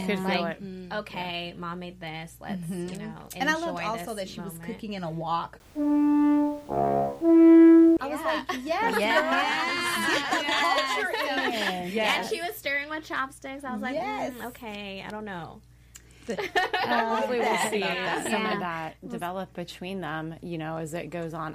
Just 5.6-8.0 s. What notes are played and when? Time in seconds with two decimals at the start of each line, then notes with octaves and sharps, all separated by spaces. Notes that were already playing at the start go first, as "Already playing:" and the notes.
5.78 D4
6.68 C#2
7.22 E4